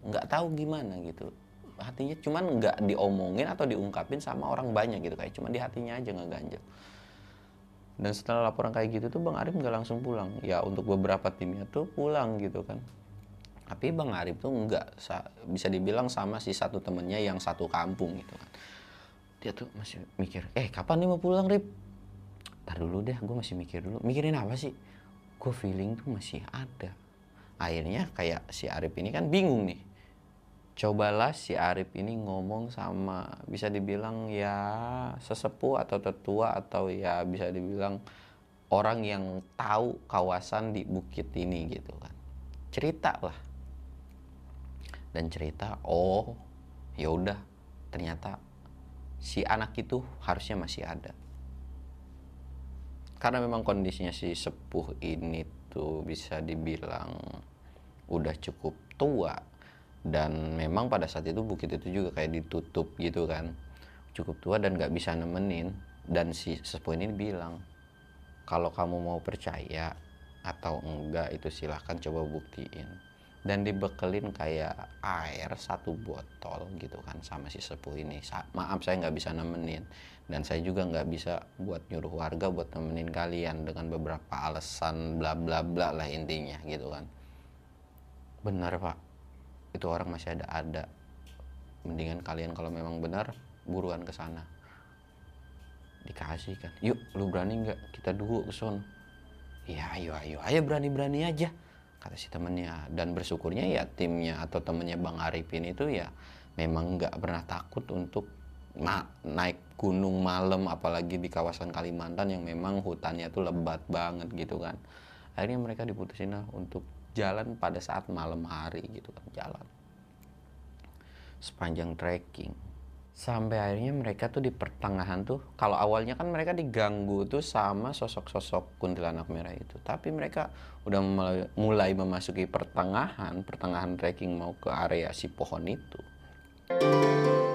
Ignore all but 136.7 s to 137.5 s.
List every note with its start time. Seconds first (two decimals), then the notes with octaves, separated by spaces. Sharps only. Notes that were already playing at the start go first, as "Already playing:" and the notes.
Already playing: F3 A3 C4 F4
136.81 D3 G4
136.92 B4
137.02 A3 A4
137.24 C4